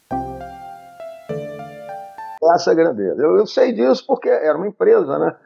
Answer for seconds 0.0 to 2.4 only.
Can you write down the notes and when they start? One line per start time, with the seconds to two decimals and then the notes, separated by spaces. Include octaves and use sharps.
0.11 C2 C3 F3 C4 G4 G5
0.41 F5
1.00 E5
1.29 E2 D3 A3 D5
1.59 F5
1.89 G5
2.18 A5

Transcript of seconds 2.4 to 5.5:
essa grandeza. Eu, eu, sei disso porque era uma empresa, né?